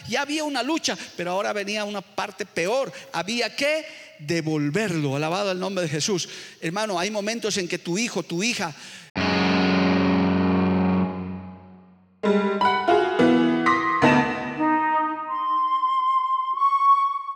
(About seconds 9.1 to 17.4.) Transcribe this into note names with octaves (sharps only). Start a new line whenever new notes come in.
F#2 G#3
G3 G#3
F#5 B5
F4 F#4 G#4
E3 B3
C6 D6 D#6 A#6 B6
D2 B3 D#4 A5 A#6 E7
D#4
C6
C#6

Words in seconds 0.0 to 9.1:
Ya había una lucha, pero ahora venía una parte peor. Había que devolverlo. Alabado el nombre de Jesús. Hermano, hay momentos en que tu hijo, tu hija,